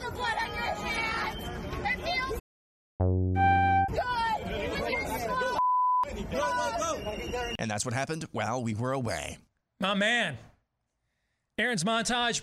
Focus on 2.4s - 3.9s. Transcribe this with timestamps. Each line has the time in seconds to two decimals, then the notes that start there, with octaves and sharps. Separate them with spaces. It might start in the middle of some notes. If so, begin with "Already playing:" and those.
3.00 F#2
3.37 G5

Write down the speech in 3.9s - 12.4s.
good. With your small And that's what happened while we were away. My man. Aaron's montage